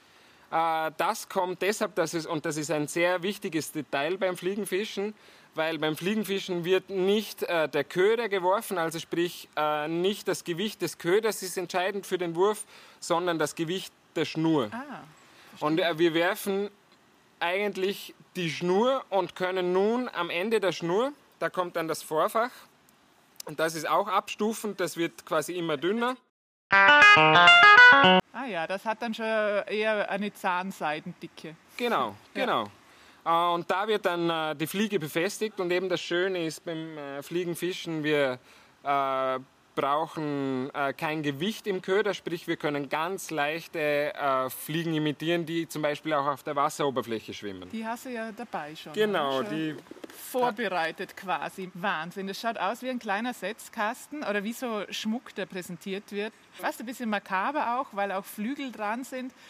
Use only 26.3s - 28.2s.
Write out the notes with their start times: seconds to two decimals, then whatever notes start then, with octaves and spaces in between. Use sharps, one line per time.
26.73 G3
26.88 D4
27.02 G#4
27.17 D#3
27.35 F3
27.47 F5
27.63 G#4
27.77 B4
27.92 C#4
28.04 F#3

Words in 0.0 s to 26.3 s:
Äh, das kommt deshalb, dass es, und das ist ein sehr wichtiges Detail beim Fliegenfischen, weil beim Fliegenfischen wird nicht äh, der Köder geworfen, also sprich äh, nicht das Gewicht des Köders ist entscheidend für den Wurf, sondern das Gewicht der Schnur. Ah, und äh, wir werfen eigentlich die Schnur und können nun am Ende der Schnur, da kommt dann das Vorfach, und das ist auch abstufend, das wird quasi immer dünner.